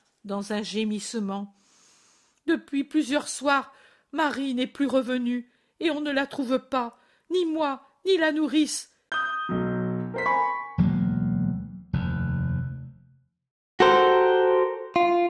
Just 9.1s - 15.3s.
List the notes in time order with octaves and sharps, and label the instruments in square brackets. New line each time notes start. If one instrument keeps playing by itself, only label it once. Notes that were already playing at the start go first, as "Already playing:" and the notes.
[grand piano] D#6 G6
B1 F#3
A#4 C5 B6
G#5 B5 C#6
[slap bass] E1 D2 F#3 A#3
F1 D#2
[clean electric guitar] F#4 G4 A4 A#4 C5
F4